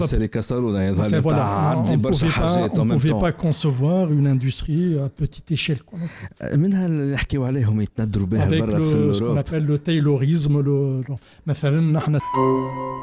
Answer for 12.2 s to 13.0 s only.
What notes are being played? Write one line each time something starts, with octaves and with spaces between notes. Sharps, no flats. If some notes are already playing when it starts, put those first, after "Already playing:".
Already playing: B5
C3 A#5 C6